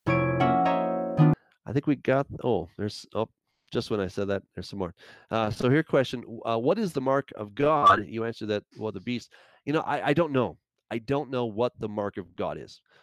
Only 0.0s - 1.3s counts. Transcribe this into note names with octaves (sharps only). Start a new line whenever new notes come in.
F1 E4 C#5 C#6 G#6 D7
A#3 C#4 F#4 A#4 E5 F#5
C5 C#5 D#5 E5 A#5
D#3 B3 D4 F4